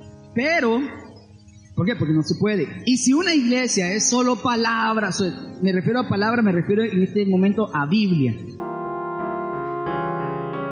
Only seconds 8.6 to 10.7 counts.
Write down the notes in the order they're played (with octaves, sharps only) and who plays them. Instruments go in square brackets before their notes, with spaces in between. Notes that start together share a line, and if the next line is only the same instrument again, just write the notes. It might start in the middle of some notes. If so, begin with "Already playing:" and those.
Already playing: [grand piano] E3 G3 A#3 E4 [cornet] F4
[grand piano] E3
G3 A#3 E4
C#3
E3 G3 C#4
C#3
G3 C#4